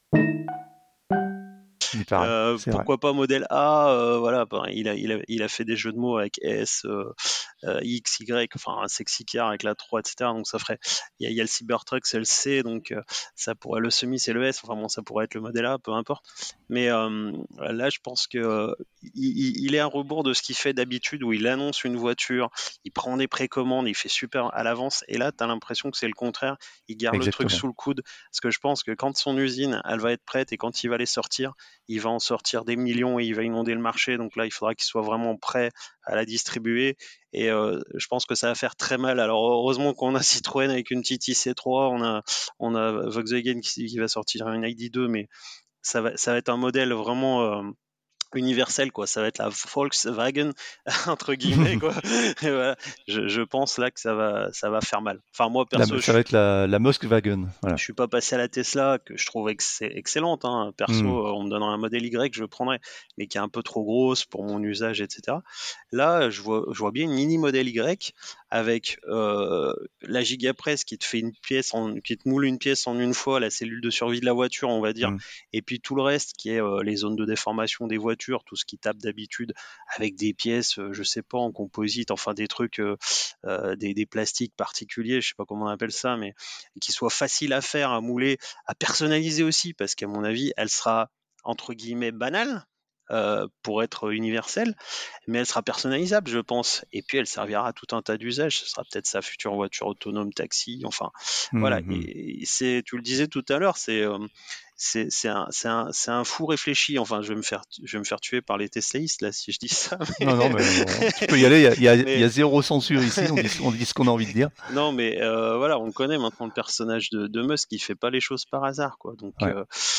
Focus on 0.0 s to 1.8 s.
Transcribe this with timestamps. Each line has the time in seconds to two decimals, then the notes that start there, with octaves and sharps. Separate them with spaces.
0.13 D#3 A3 D#4 E4 A#6 E7
0.48 F#5
1.11 G3 F#5 G6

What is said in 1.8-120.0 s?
Euh, pourquoi pas modèle A Voilà, ben, il, a, il, a, il a fait des jeux de mots avec S, X, Y, enfin un sexy car avec la 3, etc. Donc ça ferait, il y a, il y a le Cybertruck, c'est le C, donc ça pourrait le semi, c'est le S. Enfin bon, ça pourrait être le modèle A, peu importe. Mais euh, là, je pense que euh, il, est un rebours de ce qu'il fait d'habitude, où il annonce une voiture, il prend des précommandes, il fait super à l'avance, et là, tu as l'impression que c'est le contraire. Il garde le truc sous le coude, parce que je pense que quand son usine, elle va être prête, et quand il va les sortir, il va en sortir des millions et il va inonder le marché. Donc là, il faudra qu'il soit vraiment prêt à la distribuer. Et euh, je pense que ça va faire très mal. Alors heureusement qu'on a Citroën avec une petite IC3, on a on a Volkswagen qui, qui va sortir une ID2, mais ça va, ça va être un modèle vraiment euh, universel quoi ça va être la Volkswagen entre guillemets quoi voilà. je, je, pense là que ça va ça va faire mal enfin moi perso ça va être la, la Volkswagen voilà. je suis pas passé à la Tesla que je trouve ex excellente hein. perso euh, on me donnerait un modèle Y je prendrais mais qui est un peu trop grosse pour mon usage etc là je vois je vois bien une mini modèle Y avec euh, la gigapresse qui te fait une pièce, en, qui te moule une pièce en une fois, la cellule de survie de la voiture, on va dire, Mm. et puis tout le reste qui est euh, les zones de déformation des voitures, tout ce qui tape d'habitude avec des pièces, euh, je sais pas, en composite, enfin des trucs, euh, euh, des, des plastiques particuliers, je sais pas comment on appelle ça, mais qui soient faciles à faire, à mouler, à personnaliser aussi, parce qu'à mon avis, elle sera entre guillemets banale euh, pour être universelle, mais elle sera personnalisable, je pense. Et puis elle servira à tout un tas d'usages. Ce sera peut-être sa future voiture autonome, taxi. Enfin, voilà. Mhm. Et, et c'est, tu le disais tout à l'heure, c'est euh, c'est c'est un, c'est un, c'est un fou réfléchi. Enfin, je vais me faire je vais me faire tuer par les Teslaïstes là si je dis ça. mais- Non, non, mais euh, tu peux y aller. Il y a, y a- Mais- il y a zéro censure ici. On dit, on dit ce qu'on a envie de dire. Non, mais euh, voilà, on connaît maintenant le personnage de, de Musk, il fait pas les choses par hasard, quoi. Donc Ouais. euh,